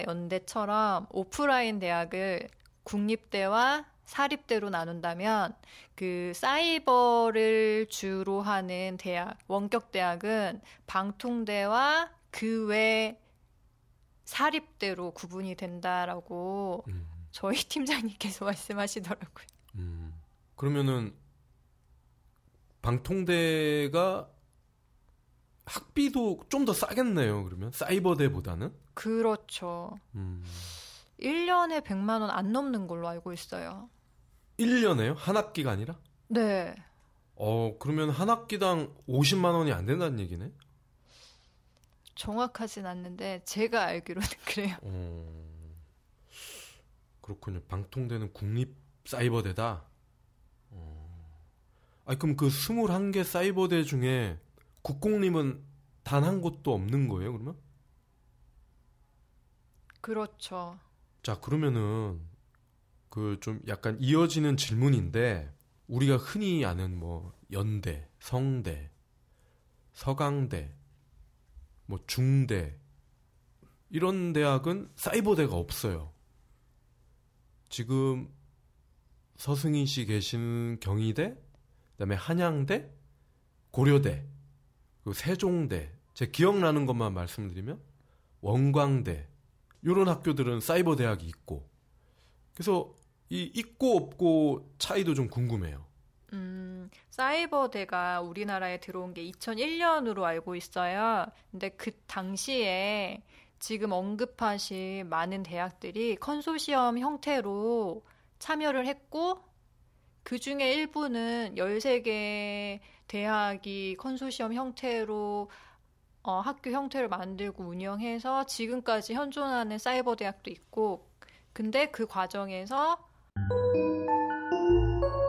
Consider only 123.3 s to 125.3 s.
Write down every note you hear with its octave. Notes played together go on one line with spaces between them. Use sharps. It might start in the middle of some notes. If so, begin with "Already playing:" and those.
G2
B4
D#4
A5
F#6
F4
A1
C#5